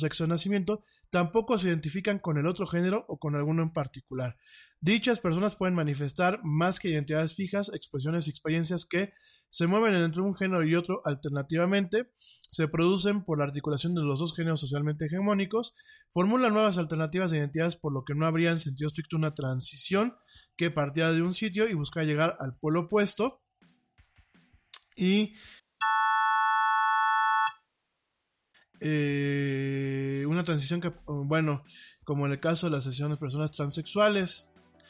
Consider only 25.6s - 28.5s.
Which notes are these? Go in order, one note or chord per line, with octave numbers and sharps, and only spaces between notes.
A5 C#6 E6 F#6 A6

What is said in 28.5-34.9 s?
eh, una transición que, bueno, como en el caso de las sesiones personas transexuales.